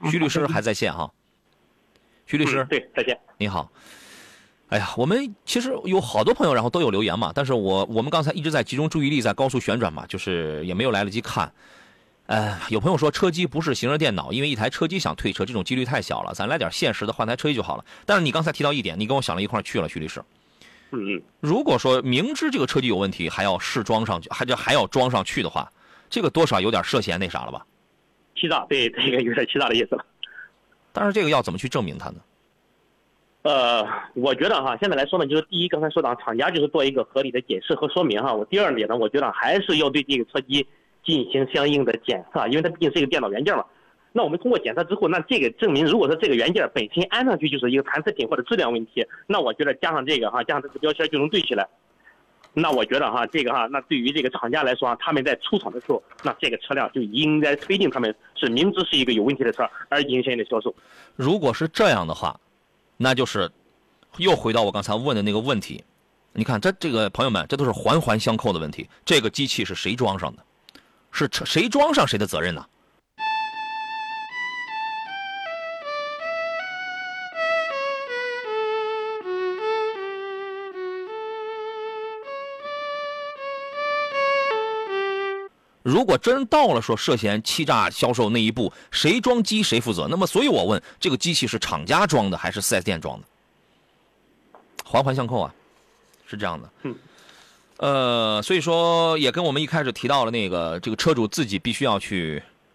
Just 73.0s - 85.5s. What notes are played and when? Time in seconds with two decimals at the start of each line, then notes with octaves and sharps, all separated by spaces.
73.20 A5
73.57 A5
74.32 B5
74.70 A5
75.09 G5
75.46 E5
75.84 D5
76.22 E5
76.59 F#5
77.35 E5
77.73 C#5
78.10 B4
78.48 A4
79.23 F#4
79.61 A4
79.99 G4
80.74 F#4
81.11 A4
82.25 C#5
82.63 D5
83.38 C#5
83.76 D5
84.14 C#5
84.51 A4
84.90 G4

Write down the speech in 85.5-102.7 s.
如果真到了说涉嫌欺诈销售那一步，谁装机谁负责？那么，所以我问，这个机器是厂家装的还是 4S 店装的？环环相扣啊，是这样的。嗯。呃，所以说也跟我们一开始提到了那个，这个车主自己必须要去